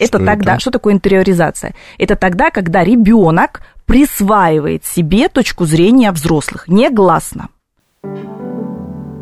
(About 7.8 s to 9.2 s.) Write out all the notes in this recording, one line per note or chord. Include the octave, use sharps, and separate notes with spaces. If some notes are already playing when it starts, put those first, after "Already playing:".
D3 G3
G3 A3
F#3 B3
D3 A3
E2
D3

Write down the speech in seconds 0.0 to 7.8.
Это Что тогда, это? что такое интериоризация? Это тогда, когда ребенок присваивает себе точку зрения взрослых, негласно.